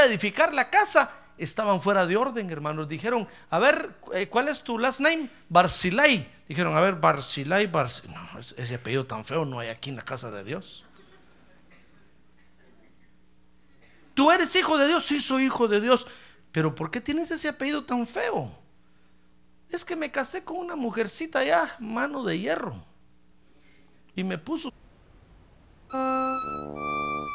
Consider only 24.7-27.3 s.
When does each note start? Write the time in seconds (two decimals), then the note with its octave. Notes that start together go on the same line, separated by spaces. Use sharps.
25.94 C4 E6
26.43 D2
26.79 D6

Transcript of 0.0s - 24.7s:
a edificar la casa, estaban fuera de orden, hermanos. Dijeron, a ver, eh, ¿cuál es tu last name? Barzilai. Dijeron, a ver, Barzilai, Barzilai. No, ese apellido tan feo no hay aquí en la casa de Dios. Tú eres hijo de Dios, sí soy hijo de Dios. Pero ¿por qué tienes ese apellido tan feo? Es que me casé con una mujercita ya, mano de hierro. Y me puso